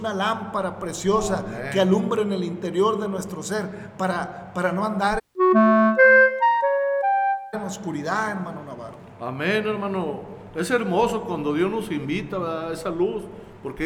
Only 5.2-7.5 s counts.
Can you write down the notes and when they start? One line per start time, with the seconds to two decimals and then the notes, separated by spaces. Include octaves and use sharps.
5.38 F#4
5.54 A3
5.98 C5
6.42 A#5
6.63 C#5
7.03 G5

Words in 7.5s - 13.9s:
en oscuridad, hermano Navarro. Amén, hermano. Es hermoso cuando Dios nos invita a esa luz, porque